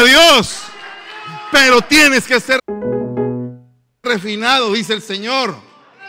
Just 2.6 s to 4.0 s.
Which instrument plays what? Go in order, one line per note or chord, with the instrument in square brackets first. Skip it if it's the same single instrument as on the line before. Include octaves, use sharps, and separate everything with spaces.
[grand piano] G#3 G#4
B2 B4
G#4
B2
B2 G#4